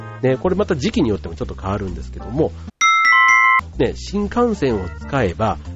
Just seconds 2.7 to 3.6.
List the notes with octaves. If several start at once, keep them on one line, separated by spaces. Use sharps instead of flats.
E6 C7
B6
C6
C7
C6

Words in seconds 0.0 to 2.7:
ね、これまた時期によってもちょっと変わるんですけども、